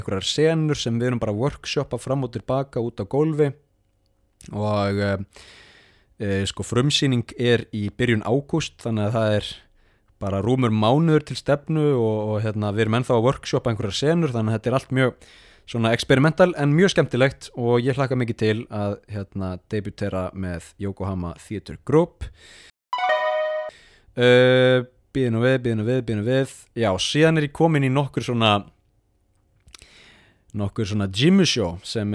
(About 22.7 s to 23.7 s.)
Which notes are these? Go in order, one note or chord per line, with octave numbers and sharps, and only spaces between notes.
B5
F#5
D6
D#5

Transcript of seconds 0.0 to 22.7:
einhverjar senur sem við erum bara workshopa fram og tilbaka út á gólfi og um, e, sko frumsýning er í byrjun ágúst þannig að það er bara rúmur mánuður til stefnu og, og hérna, við erum ennþá að workshopa einhverjar senur þannig að þetta er allt mjög svona experimental en mjög skemmtilegt og ég hlaka mikið til að hérna, debutera með Yokohama Theatre Group.